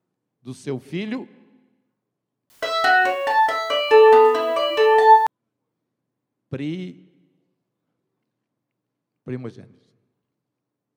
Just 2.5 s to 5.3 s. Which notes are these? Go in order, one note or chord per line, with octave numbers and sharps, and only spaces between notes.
E5
F#4
C#5
A5
E5
D5
A4
B3
E4
D5
A4
A5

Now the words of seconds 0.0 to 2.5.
do seu filho